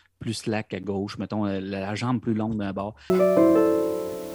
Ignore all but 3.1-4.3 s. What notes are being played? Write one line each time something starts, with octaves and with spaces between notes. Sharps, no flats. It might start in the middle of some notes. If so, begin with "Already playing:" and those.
Already playing: F#3 E5
D5
E4 C5
A4